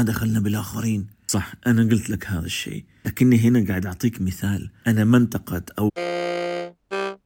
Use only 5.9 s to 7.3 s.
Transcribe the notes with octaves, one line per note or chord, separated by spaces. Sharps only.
F3
G3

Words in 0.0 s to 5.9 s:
دخلنا بالآخرين. صح أنا قلت لك هذا الشيء لكني هنا قاعد أعطيك مثال. أنا ما انتقد أو